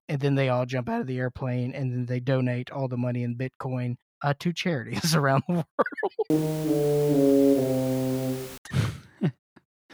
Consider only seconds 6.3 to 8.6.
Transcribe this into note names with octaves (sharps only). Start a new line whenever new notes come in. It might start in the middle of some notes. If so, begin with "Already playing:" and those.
Already playing: D#3
D3
C#3
C3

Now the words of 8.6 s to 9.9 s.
world.